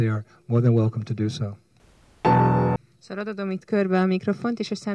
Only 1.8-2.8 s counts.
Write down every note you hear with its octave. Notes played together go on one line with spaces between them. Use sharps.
E1 E2 B2 F#3 A5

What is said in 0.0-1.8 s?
they are more than welcome to do so.